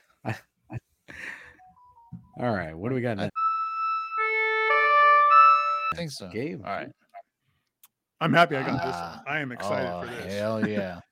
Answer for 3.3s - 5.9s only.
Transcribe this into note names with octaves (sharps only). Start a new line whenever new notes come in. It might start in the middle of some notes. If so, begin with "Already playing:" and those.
E6
A4
D5
E6